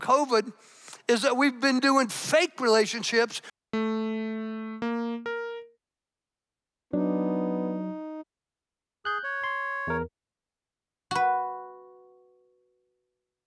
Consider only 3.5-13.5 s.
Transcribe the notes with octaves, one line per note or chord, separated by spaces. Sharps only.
A3
A#3
A#4
F#3 B3 D4 D#4
G#4 F#6 G6
C#5
C6
E2 A#4
F#4 B4